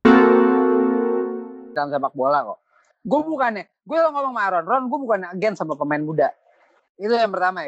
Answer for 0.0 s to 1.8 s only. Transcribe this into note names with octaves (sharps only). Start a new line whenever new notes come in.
A#3 C4 F#4 A4 A#4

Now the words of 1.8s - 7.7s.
dalam sepak bola kok. Gue bukannya, gue ngomong sama Aaron, Ron, gue bukan agen sama pemain muda. Itu yang pertama